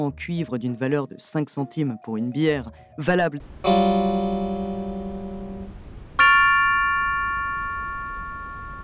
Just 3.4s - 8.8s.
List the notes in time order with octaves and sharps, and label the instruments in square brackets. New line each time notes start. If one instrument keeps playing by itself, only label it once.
[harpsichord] F#3 G3 F4
[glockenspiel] C#6 F6 A6 D7 F7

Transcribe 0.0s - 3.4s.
en cuivre d'une valeur de 5 centimes pour une bière, valable